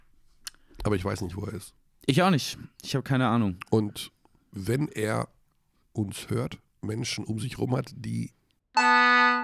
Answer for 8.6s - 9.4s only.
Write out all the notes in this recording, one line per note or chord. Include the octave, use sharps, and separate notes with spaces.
B3 A5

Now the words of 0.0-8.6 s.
Aber ich weiß nicht, wo er ist. Ich auch nicht. Ich habe keine Ahnung. Und wenn er uns hört, Menschen um sich rum hat, die